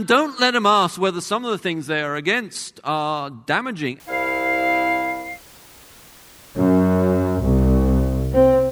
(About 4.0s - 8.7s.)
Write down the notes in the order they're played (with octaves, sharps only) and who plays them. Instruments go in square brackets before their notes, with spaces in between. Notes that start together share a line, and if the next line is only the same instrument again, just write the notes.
[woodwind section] C2 E4 F5
[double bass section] F#2
C2
C4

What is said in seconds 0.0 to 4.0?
don't let him ask whether some of the things they are against are damaging